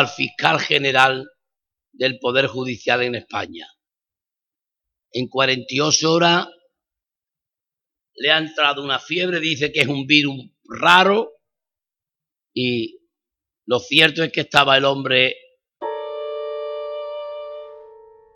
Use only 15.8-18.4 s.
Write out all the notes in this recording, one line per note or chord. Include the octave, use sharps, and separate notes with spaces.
A4 A#4 C#5 D5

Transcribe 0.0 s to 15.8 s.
al fiscal general del Poder Judicial en España. En 48 horas le ha entrado una fiebre, dice que es un virus raro y lo cierto es que estaba el hombre